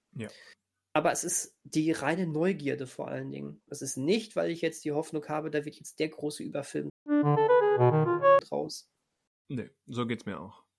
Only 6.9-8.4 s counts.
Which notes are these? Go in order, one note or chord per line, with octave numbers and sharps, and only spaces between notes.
D4
D3
A4
B4
G#4
B2
D#3
F4
C#5